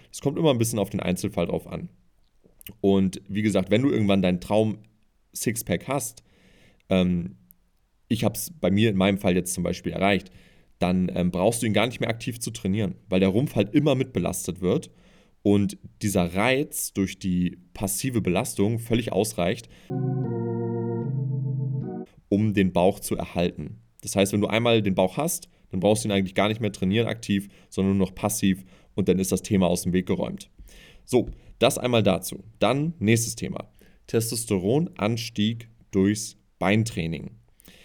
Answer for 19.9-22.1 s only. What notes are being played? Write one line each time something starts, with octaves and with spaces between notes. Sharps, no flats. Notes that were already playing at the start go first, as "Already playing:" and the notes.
Already playing: C3 D#3 F#3 C4 F#4
A#2 F#3 A#3 F4 A#4
C3 D#3 A3
F#3 A#3 D#4 F#4